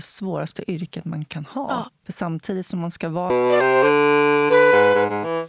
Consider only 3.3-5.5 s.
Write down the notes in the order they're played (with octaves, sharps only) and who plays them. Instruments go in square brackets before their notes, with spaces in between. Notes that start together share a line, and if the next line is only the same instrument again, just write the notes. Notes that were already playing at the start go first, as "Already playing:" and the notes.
Already playing: [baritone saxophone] B2
[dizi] D5
[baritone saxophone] C3 [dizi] C5
[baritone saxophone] D3
[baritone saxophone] D3 [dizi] B4
[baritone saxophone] G#2
G#2
G#2
E3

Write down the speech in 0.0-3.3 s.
svåraste yrket man kan ha. Ja. För samtidigt som man ska vara